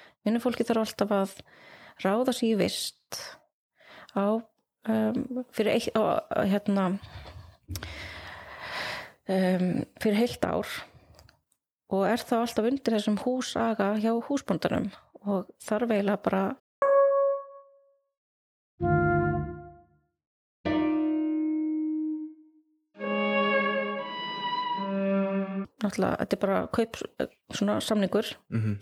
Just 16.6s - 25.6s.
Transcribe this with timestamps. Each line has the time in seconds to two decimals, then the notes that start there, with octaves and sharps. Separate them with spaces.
16.82 C#5
18.80 G1 D2 D#3 F4
20.65 D#4 F4 D5 E5
23.00 G#3 C#5
24.01 B5
24.76 G3